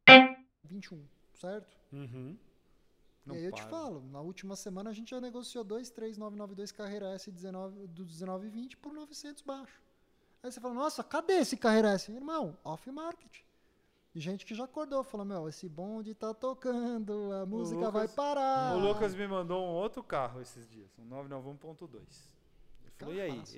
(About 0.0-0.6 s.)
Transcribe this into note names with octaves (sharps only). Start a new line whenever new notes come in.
C4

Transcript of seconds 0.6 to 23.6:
21, certo? uhum. Não e aí eu te falo, na última semana a gente já negociou dois 3992 Carreira S 19, do 1920 por 900 baixo. Aí você fala, nossa, cadê esse Carreira S? Irmão, off-market. E gente que já acordou, falou, meu, esse bonde tá tocando, a música vai Lucas- parar. O Lucas me mandou um outro carro esses dias, um 991.2. Ele falou, e aí, Carraço.